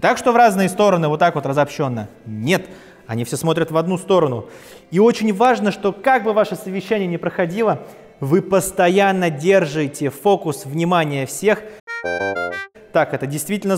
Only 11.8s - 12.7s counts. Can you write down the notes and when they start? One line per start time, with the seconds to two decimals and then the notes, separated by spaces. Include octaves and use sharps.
11.88 A#4
12.04 F2 G5
12.20 G2 G5
12.35 F2 F5
12.51 G4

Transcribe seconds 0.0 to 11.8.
так, что в разные стороны вот так вот разобщенно. Нет, они все смотрят в одну сторону. И очень важно, что как бы ваше совещание ни проходило, вы постоянно держите фокус внимания всех.